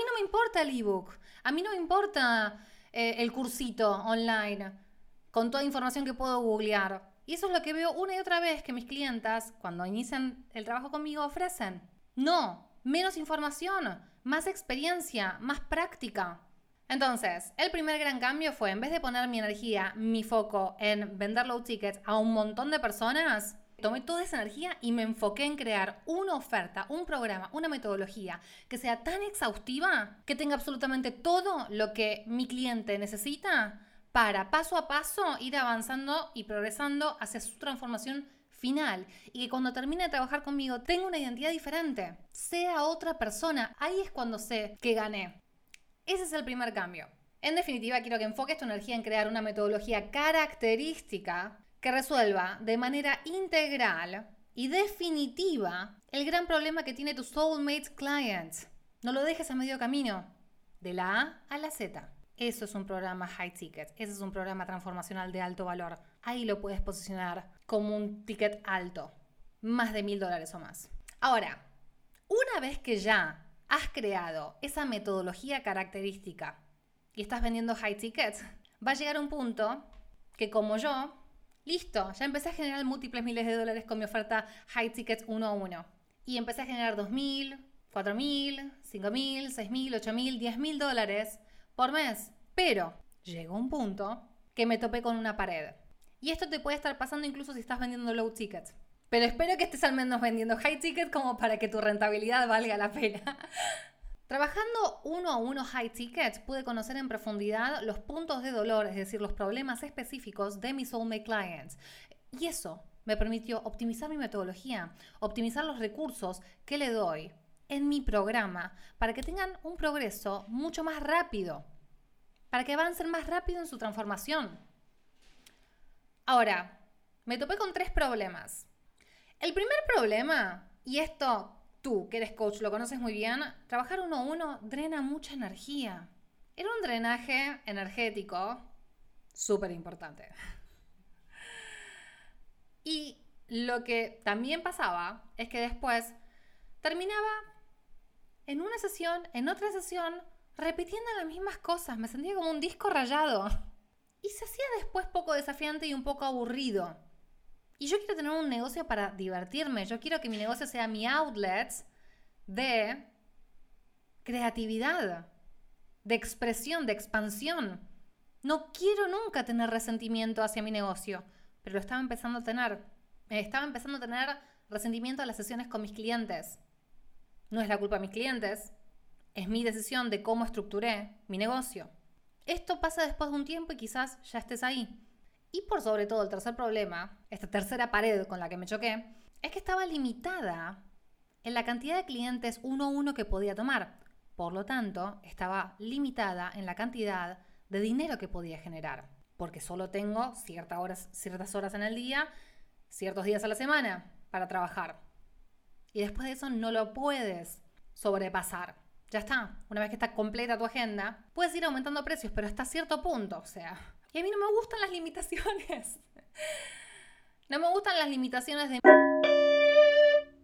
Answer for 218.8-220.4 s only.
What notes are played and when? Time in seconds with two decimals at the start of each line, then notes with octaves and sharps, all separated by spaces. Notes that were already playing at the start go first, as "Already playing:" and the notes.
218.85 C#4 F4 D#5
219.24 D5